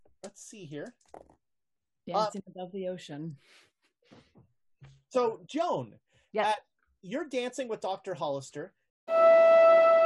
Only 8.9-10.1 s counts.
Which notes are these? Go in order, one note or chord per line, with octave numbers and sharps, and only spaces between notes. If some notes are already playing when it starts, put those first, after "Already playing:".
E5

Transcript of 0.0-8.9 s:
let's see here. Dancing above the ocean. So Joan, Yes. uh, you're dancing with Doctor Hollister,